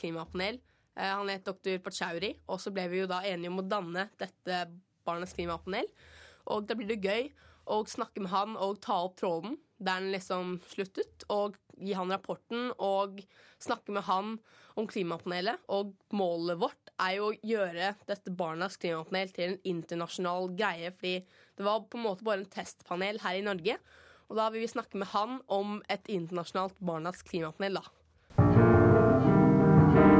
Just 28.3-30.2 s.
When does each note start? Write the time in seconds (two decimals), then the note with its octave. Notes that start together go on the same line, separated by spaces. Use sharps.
28.38 A#1
28.56 A#2 A3
28.73 A#1
28.90 A#2 A3
29.08 C3
29.24 D#3 G3
29.42 C3
29.60 D#3 G3
29.77 D2
29.93 D3 G3 A#3 D#4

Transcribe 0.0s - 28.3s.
klimapanel, Eh, han het doktor Pachauri, og så ble vi jo da enige om å danne dette Barnas klimapanel. Og da blir det gøy å snakke med han og ta opp tråden der den liksom sluttet, og gi han rapporten og snakke med han om klimapanelet. Og målet vårt er jo å gjøre dette Barnas klimapanel til en internasjonal greie, fordi det var på en måte bare en testpanel her i Norge. Og da vil vi snakke med han om et internasjonalt Barnas klimapanel, da.